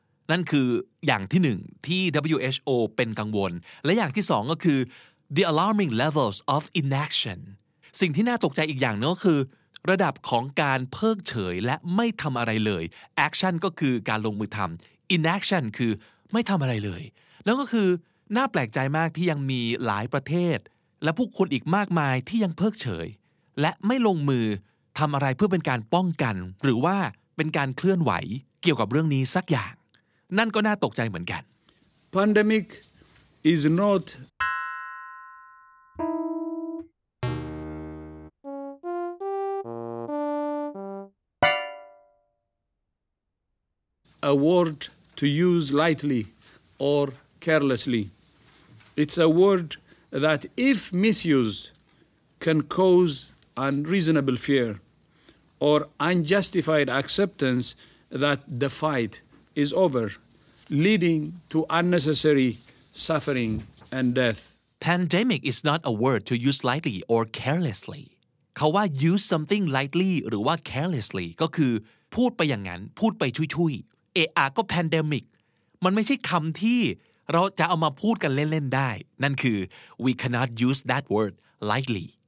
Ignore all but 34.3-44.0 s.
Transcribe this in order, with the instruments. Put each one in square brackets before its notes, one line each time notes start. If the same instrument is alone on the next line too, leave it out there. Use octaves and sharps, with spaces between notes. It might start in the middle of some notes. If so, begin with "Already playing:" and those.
[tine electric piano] C6 E6 F#6 G#6 A#6
D#4 E4
[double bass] D#2 [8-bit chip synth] B2
[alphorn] C#4
F4
G4
A#2
D4
G3
[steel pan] D5 F5 F#5 B5